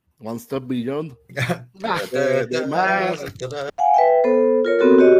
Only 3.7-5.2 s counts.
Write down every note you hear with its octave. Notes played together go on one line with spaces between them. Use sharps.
F5 F#5 G#5
B4 E5 G5
B3 A4 C5
F4 A#4 C#5
B3 C4 F#4 A4 A#4
F#4 G4 C#5 D#5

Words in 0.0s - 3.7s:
One Step Beyond. Más.